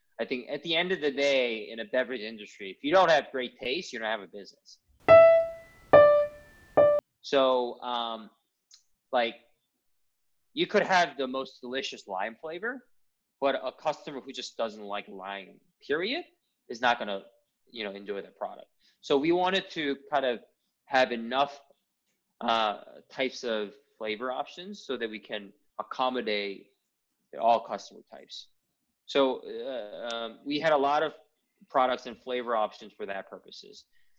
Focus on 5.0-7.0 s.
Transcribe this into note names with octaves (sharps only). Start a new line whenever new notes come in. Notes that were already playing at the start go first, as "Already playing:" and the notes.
E5
D5
D5